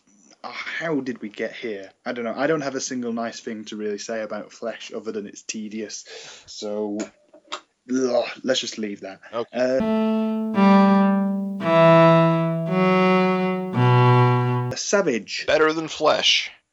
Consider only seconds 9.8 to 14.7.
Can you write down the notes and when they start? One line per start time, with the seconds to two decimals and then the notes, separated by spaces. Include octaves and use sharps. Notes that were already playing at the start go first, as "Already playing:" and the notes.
Already playing: A3
10.56 G3
11.62 E3
12.69 F#3
13.75 B2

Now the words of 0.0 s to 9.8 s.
uh, how did we get here? I don't know. I don't have a single nice thing to really say about Flesh other than it's tedious. So ugh, let's just leave that. Okay.